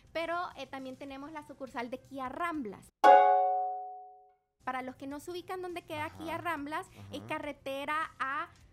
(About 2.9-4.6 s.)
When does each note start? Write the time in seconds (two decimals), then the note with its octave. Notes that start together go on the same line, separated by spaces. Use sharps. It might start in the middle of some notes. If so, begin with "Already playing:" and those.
3.04 G#4 C#5 F#5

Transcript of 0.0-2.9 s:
pero eh, también tenemos la sucursal de Kia Ramblas.